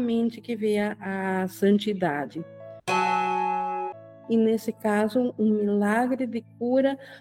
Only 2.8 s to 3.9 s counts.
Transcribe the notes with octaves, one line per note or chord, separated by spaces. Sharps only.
F#3 G#5 A5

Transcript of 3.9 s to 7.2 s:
e nesse caso, um milagre de cura